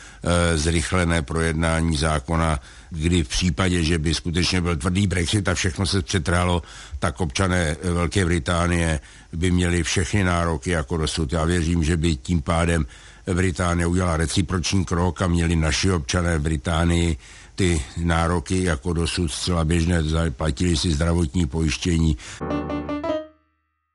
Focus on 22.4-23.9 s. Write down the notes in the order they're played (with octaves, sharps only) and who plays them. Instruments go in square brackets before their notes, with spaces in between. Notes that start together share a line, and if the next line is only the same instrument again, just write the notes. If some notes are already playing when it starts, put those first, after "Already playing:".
Already playing: [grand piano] D#2 D3 F#3 B3
D4
D4
D4
E4
D#4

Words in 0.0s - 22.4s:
e, zrychlené projednání zákona, kdy v případě, že by skutečně byl tvrdý Brexit a všechno se přetrhalo, tak občané Velké Británie by měli všechny nároky jako dosud. Já věřím, že by tím pádem Británie udělala reciproční krok a měli naši občané v Británii ty nároky jako dosud zcela běžné, platili si zdravotní pojištění,